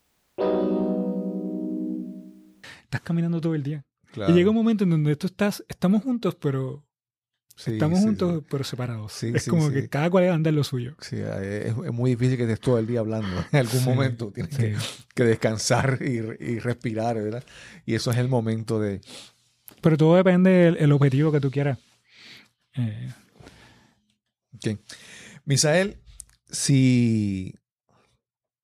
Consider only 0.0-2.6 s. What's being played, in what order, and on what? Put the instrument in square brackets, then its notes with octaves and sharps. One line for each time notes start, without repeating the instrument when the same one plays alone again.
[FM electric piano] F#3 G3 B3 D#4